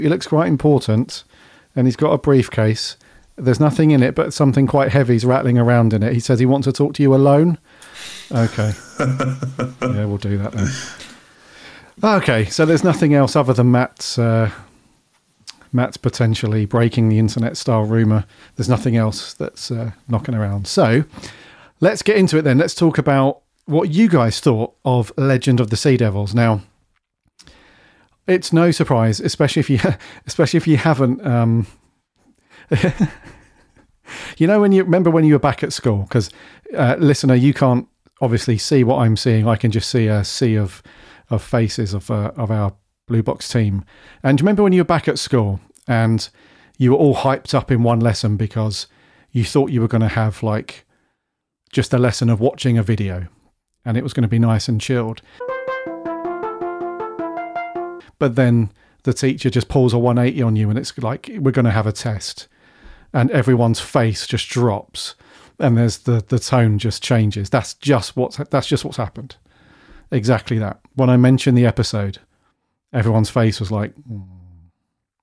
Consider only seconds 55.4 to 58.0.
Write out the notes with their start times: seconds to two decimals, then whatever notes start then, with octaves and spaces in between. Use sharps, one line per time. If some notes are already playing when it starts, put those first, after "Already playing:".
Already playing: B4
55.48 C5
55.68 C5
55.86 E4
56.06 E4
56.25 F4
56.43 A4
56.61 F4
56.81 F4
57.00 A4
57.19 E4
57.37 F5
57.56 F5
57.75 F4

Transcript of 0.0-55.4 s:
He looks quite important, and he's got a briefcase. There's nothing in it, but something quite heavy. heavy's rattling around in it. He says he wants to talk to you alone. Okay, yeah, we'll do that then. Okay, so there's nothing else other than Matt's uh, Matt's potentially breaking the internet style rumor. There's nothing else that's uh, knocking around. So let's get into it then. Let's talk about what you guys thought of Legend of the Sea Devils. Now, it's no surprise, especially if you, especially if you haven't. Um, you know when you remember when you were back at school, because uh, listener, you can't obviously see what I'm seeing. I can just see a sea of of faces of uh, of our Blue Box team. And remember when you were back at school and you were all hyped up in one lesson because you thought you were going to have like just a lesson of watching a video and it was going to be nice and chilled.